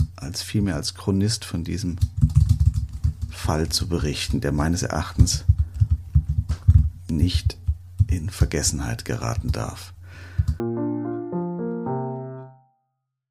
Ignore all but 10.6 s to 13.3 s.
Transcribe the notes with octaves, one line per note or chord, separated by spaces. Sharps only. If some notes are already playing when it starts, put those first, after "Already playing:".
Already playing: A#2
D4
F4
F3
A#3
C3